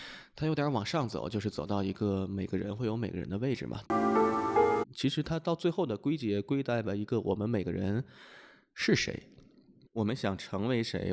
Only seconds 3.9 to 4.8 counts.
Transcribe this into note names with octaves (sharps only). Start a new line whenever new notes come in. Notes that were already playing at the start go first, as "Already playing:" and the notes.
Already playing: A1 A2 C#4 F4 G4
G4 A4
G#4 A#4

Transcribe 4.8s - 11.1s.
其实它到最后的归结归在了一个我们每个人。是谁？我们想成为谁？